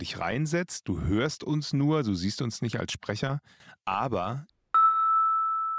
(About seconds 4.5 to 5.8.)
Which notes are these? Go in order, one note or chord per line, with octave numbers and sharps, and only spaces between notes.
E6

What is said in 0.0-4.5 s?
dich reinsetzt, du hörst uns nur, du siehst uns nicht als Sprecher, aber